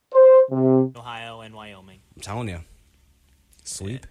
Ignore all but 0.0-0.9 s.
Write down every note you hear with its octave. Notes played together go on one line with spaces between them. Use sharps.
C5
C3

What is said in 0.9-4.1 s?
Ohio, and Wyoming. I'm telling you, sleep,